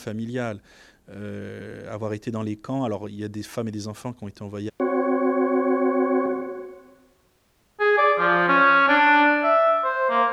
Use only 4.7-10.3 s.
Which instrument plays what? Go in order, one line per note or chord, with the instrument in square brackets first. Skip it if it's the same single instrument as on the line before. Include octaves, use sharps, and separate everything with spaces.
[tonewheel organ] C4 F#4 C#5
[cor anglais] G#4
D5
F3
C#4
D4
E5
C5
A#3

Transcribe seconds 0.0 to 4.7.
familial. Euh, avoir été dans les camps. Alors, il y a des femmes et des enfants qui ont été envoyés